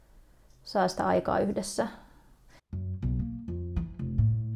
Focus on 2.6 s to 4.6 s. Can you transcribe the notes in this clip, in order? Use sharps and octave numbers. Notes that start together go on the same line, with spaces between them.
F#2
B1
A#3
F2
E3
F1
A2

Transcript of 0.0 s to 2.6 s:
saa sitä aikaa yhdessä.